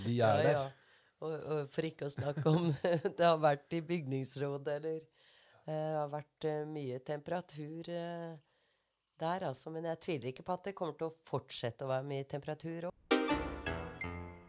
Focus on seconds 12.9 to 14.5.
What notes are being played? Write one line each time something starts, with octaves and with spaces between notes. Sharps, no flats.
C4 D#4 G4 A#4
G#1 C#2 D4 A5 D6
A#1 E2 G#6 E7
F2 C7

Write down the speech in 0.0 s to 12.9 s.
De er der. Og, og for ikke å snakke om det har vært i bygningsrådet, eller det har vært eh, mye temperatur eh, der, altså. Men jeg tviler ikke på at det kommer til å fortsette å være mye temperatur